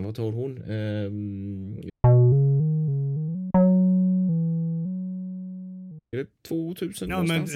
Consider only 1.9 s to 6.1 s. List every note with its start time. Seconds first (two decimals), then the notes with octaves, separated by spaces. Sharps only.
2.04 B2
2.32 C#3
2.60 D#3
2.88 C#3
3.16 D#3
3.28 E3
3.35 F#3
3.54 F#3
4.29 E3
4.85 F#3
5.91 D#3